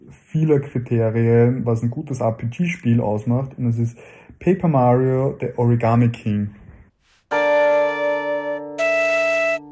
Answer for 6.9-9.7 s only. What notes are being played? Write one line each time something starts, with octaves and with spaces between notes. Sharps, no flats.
D3 A#4 D5 A5
E5